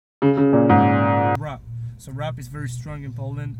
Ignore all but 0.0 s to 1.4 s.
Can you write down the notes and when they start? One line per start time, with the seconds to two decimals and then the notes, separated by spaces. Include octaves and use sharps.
0.22 C#3
0.37 C#3
0.53 A#2
0.70 G#2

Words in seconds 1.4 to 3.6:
rap. So rap is very strong in Poland,